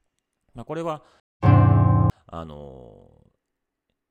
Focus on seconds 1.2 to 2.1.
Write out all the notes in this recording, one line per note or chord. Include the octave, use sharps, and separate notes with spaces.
E2 G#2 C3 C4 D4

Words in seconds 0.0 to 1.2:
まあ、これは、